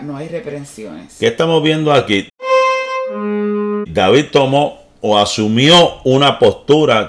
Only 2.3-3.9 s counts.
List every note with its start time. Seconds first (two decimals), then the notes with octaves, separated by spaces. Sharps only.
2.45 C5
3.09 G#3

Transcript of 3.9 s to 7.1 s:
David tomó o asumió una postura